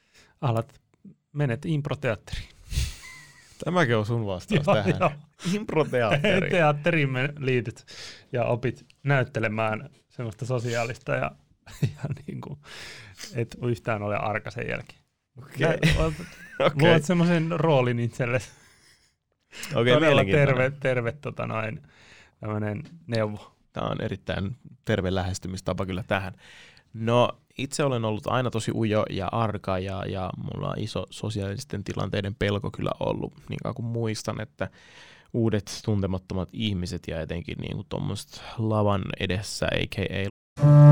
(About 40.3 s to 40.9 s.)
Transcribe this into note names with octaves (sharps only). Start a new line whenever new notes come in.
D3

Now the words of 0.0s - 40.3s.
Alat, menet improteatteriin. Tämäkin on sun vastaus Joo, tähän. joo. Improteatteri. Teatteriin me liityt ja opit näyttelemään semmoista sosiaalista ja, ja niin kuin, et yhtään ole arka sen jälkeen. Okei. Nä- Okei. Luot semmoisen roolin itsellesi. Okei, Todella terve, terve tota noin, tämmöinen neuvo. Tämä on erittäin terve lähestymistapa kyllä tähän. No, itse olen ollut aina tosi ujo ja arka ja, ja mulla on iso sosiaalisten tilanteiden pelko kyllä ollut, niin kauan kuin muistan, että uudet tuntemattomat ihmiset ja etenkin niin kuin tuommoiset lavan edessä, a.k.a.